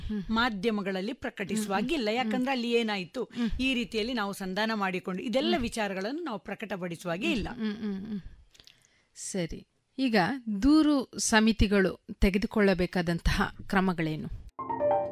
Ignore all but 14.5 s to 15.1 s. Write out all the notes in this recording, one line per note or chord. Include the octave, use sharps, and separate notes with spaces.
C6
A#5
D5
G5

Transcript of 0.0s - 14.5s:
ಮಾಧ್ಯಮಗಳಲ್ಲಿ ಪ್ರಕಟಿಸುವಾಗಿಲ್ಲ ಯಾಕಂದ್ರೆ ಅಲ್ಲಿ ಏನಾಯ್ತು? ಈ ರೀತಿಯಲ್ಲಿ ನಾವು ಸಂಧಾನ ಮಾಡಿಕೊಂಡು ಇದೆಲ್ಲ ವಿಚಾರಗಳನ್ನು ನಾವು ಪ್ರಕಟಪಡಿಸುವಾಗೆ ಇಲ್ಲ. ಸರಿ. ಈಗ ದೂರು ಸಮಿತಿಗಳು ತೆಗೆದುಕೊಳ್ಳಬೇಕಾದಂತಹ ಕ್ರಮಗಳೇನು?